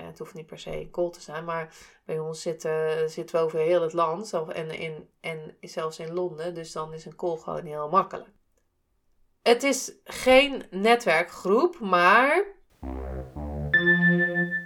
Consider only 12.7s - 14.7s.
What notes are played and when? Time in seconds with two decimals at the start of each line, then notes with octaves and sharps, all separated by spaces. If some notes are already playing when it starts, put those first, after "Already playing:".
12.82 C2
13.36 D2
13.74 F3 A6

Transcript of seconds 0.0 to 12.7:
Het hoeft niet per se een call te zijn, maar bij ons zitten, zitten we over heel het land en, in, en zelfs in Londen. Dus dan is een call gewoon heel makkelijk. Het is geen netwerkgroep, maar